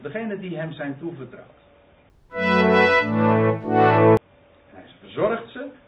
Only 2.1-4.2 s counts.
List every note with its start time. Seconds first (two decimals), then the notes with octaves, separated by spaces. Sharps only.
2.32 F#2 F#3 A3 B4 E5
2.65 B4 E5
2.97 A2 E3 A3 D4
3.62 A2 E3 A3 D4 F#4